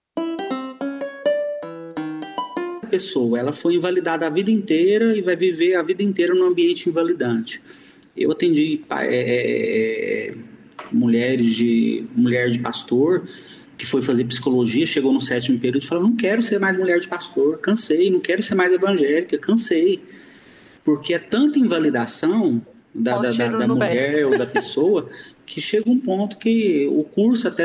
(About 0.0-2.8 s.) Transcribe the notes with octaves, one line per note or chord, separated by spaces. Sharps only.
E4
G4
C4
C#4
C#5
D5
E3
D#3
G4
B5
F4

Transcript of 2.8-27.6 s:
pessoa, ela foi invalidada a vida inteira e vai viver a vida inteira num ambiente invalidante. Eu atendi é, é, é mulheres de mulher de pastor que foi fazer psicologia, chegou no sétimo período e falou: não quero ser mais mulher de pastor, cansei, não quero ser mais evangélica, cansei. Porque é tanta invalidação da, da, da, da mulher ou da pessoa que chega um ponto que o curso até